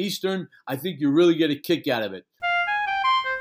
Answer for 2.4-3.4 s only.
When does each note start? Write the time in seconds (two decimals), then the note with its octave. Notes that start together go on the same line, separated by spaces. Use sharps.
2.43 F5
2.67 G#5
2.87 G5
3.04 C6
3.25 C5